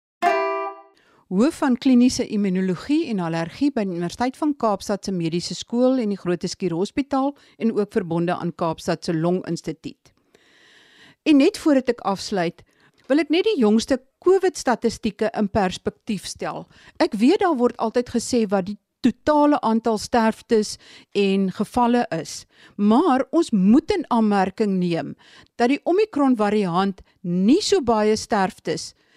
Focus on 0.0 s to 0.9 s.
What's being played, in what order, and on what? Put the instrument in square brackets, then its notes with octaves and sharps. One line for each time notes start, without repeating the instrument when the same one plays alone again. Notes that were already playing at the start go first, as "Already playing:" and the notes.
[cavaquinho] F4
G4
E4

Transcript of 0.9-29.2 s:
hoof van kliniese immunologie en allergie by die Universiteit van Kaapstad se Mediese Skool en die Groote Schuur Hospitaal en ook verbonde aan Kaapstad se Long Instituut. En net voordat ek afsluit, wil ek net die jongste COVID statistieke in perspektief stel. Ek weet daar word altyd gesê wat die totale aantal sterftes en gevalle is. Maar ons moet in aanmerking neem dat die Omicron variant nie so baie sterftes